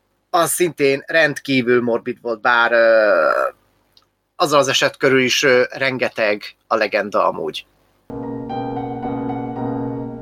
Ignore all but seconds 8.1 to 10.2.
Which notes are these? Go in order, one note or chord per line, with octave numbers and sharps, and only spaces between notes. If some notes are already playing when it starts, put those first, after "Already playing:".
Already playing: C#2 B2 A#3
A#5
C#2 B2 A#3 G5
F#5
C#2 B2 A#3 F#5
F#5
C#2 B2 A#3 A#5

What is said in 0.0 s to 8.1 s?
az szintén rendkívül morbid volt, bár ö, azzal az eset körül is ö, rengeteg a legenda amúgy.